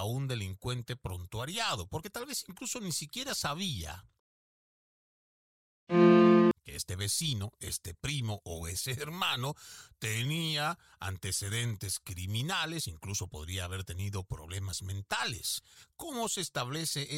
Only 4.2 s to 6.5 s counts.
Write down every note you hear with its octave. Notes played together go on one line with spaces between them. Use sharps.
F3 A3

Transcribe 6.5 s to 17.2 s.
que este vecino, este primo o ese hermano tenía antecedentes criminales, incluso podría haber tenido problemas mentales. ¿Cómo se establece